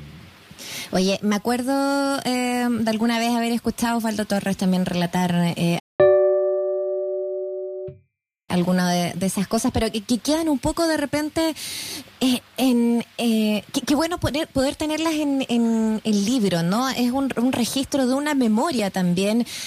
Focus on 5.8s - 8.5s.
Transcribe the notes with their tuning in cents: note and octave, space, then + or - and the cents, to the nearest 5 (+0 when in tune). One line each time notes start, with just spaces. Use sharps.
F#4 +15 D5 +0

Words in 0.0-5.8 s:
Oye, me acuerdo eh, de alguna vez haber escuchado a Osvaldo Torres también relatar eh,